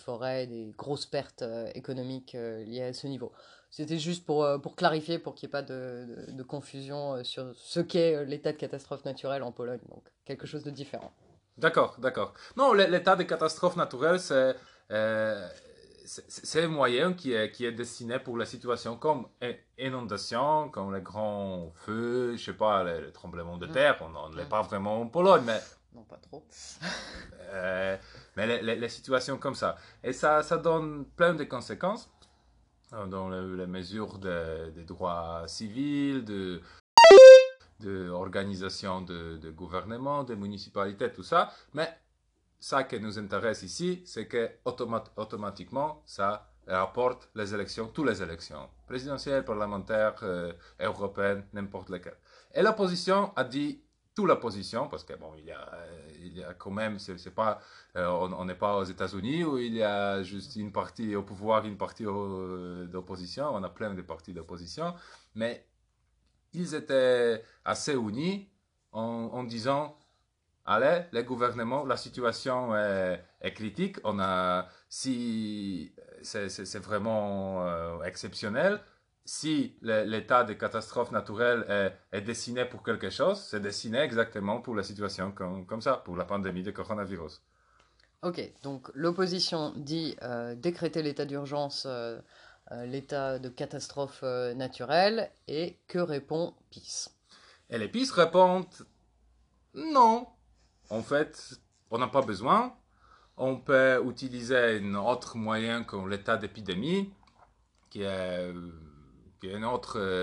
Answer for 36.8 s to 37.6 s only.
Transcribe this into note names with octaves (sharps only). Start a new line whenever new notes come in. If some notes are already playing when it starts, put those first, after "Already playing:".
A#5
E5
G4
C5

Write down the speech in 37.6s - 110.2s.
de organisation de, de gouvernement, de municipalités, tout ça. Mais ça qui nous intéresse ici, c'est que automatiquement, ça rapporte les élections, toutes les élections, présidentielles, parlementaires, euh, européennes, n'importe lesquelles. Et l'opposition a dit toute l'opposition, parce que bon, il y a, il y a quand même, c'est pas, euh, on n'est pas aux États-Unis où il y a juste une partie au pouvoir, une partie d'opposition. On a plein de partis d'opposition, mais ils étaient assez unis en, en disant allez, les gouvernements, la situation est, est critique. On a, si c'est vraiment euh, exceptionnel, si l'état de catastrophe naturelle est, est, dessiné pour quelque chose, c'est dessiné exactement pour la situation comme, comme, ça, pour la pandémie de coronavirus. Ok, donc l'opposition dit euh, décréter l'état d'urgence, euh, l'état de catastrophe naturelle, et que répond PIS Et les PIS répondent non, en fait, on n'a pas besoin. On peut utiliser un autre moyen comme l'état d'épidémie, qui est, qui est une autre,